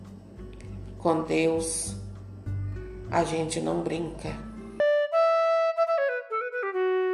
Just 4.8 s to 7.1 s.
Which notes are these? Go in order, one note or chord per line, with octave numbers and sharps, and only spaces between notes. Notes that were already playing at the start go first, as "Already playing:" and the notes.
Already playing: D5
E5
E5
E5
C#5
B4
A4
B4
B4
G4
F#4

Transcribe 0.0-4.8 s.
Com Deus a gente não brinca.